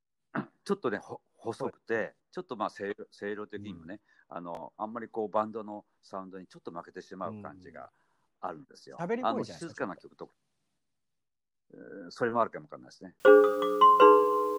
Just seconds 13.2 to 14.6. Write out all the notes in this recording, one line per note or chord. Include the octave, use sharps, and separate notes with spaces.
D4 G#4 C5 D6
D#6
D6
C6
D#4 G#4 B4 C6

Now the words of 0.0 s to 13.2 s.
ちょっとね、ほ細くて、ちょっとまあ声量的にもね、あの、あんまりこうバンドのサウンドにちょっと負けてしまう感じがあるんですよ。うん。喋りっぽいあのじゃないですか静かな曲とそれもあるかもわかんないですね。